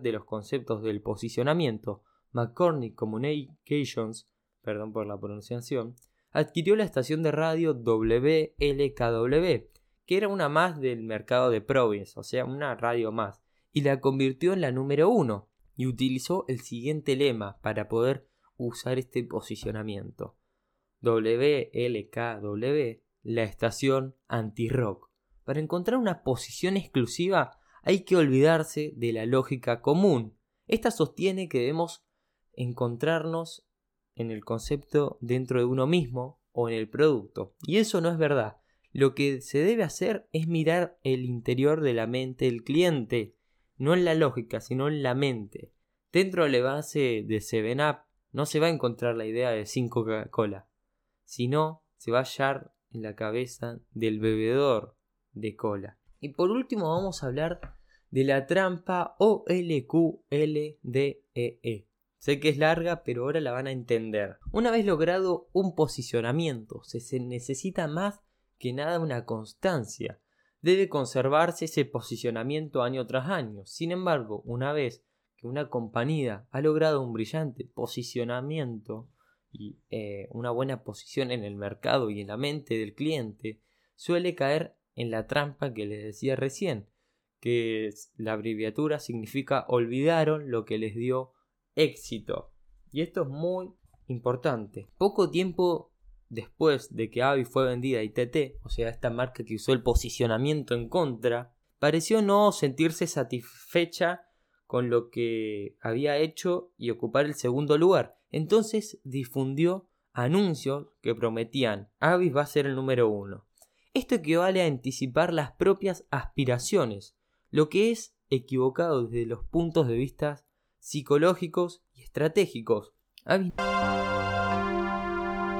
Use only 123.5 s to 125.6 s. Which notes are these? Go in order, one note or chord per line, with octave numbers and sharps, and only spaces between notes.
G3 C5 F5
G2
G2
G2
G3 F4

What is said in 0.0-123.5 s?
de los Conceptos del Posicionamiento, McCormick Communications, perdón por la pronunciación, adquirió la estación de radio WLKW, que era una más del mercado de Province, o sea, una radio más, y la convirtió en la número uno, y utilizó el siguiente lema para poder usar este posicionamiento. WLKW, la estación anti-rock. Para encontrar una posición exclusiva hay que olvidarse de la lógica común. Esta sostiene que debemos encontrarnos en el concepto dentro de uno mismo o en el producto. Y eso no es verdad. Lo que se debe hacer es mirar el interior de la mente del cliente, no en la lógica, sino en la mente. Dentro de la base de 7up no se va a encontrar la idea de 5 Coca-Cola, sino se va a hallar en la cabeza del bebedor de cola. Y por último vamos a hablar de la trampa OLQLDEE. E. Sé que es larga, pero ahora la van a entender. Una vez logrado un posicionamiento, se necesita más que nada una constancia. Debe conservarse ese posicionamiento año tras año. Sin embargo, una vez que una compañía ha logrado un brillante posicionamiento y eh, una buena posición en el mercado y en la mente del cliente, suele caer en la trampa que les decía recién, que la abreviatura significa olvidaron lo que les dio éxito. Y esto es muy importante. Poco tiempo después de que Avi fue vendida a ITT, o sea, esta marca que usó el posicionamiento en contra, pareció no sentirse satisfecha con lo que había hecho y ocupar el segundo lugar. Entonces difundió anuncios que prometían Avis va a ser el número uno. Esto equivale a anticipar las propias aspiraciones, lo que es equivocado desde los puntos de vista psicológicos y estratégicos. Avis